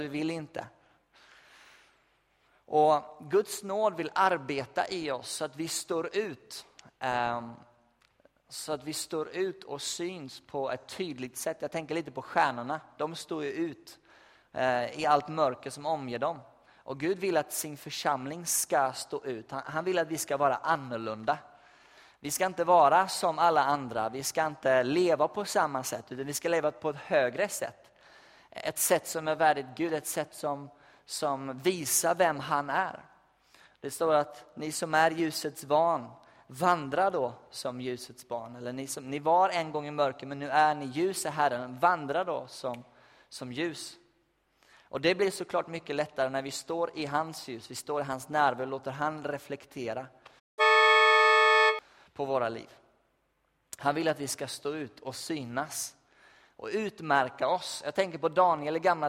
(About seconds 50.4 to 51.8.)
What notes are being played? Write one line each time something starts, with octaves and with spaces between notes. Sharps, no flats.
A4 D#5 C#6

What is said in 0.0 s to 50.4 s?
vi vill inte. Och Guds nåd vill arbeta i oss så att vi står ut. Ehm, så att vi står ut och syns på ett tydligt sätt. Jag tänker lite på stjärnorna. De står ju ut eh, i allt mörker som omger dem. Och Gud vill att sin församling ska stå ut. Han, han vill att vi ska vara annorlunda. Vi ska inte vara som alla andra, vi ska inte leva på samma sätt, utan vi ska leva på ett högre sätt. Ett sätt som är värdigt Gud, ett sätt som, som visar vem han är. Det står att ni som är ljusets barn, vandra då som ljusets barn. Eller ni, som, ni var en gång i mörker, men nu är ni ljus i Herren. Vandra då som, som ljus. Och det blir såklart mycket lättare när vi står i hans ljus, vi står i hans närvaro och låter han reflektera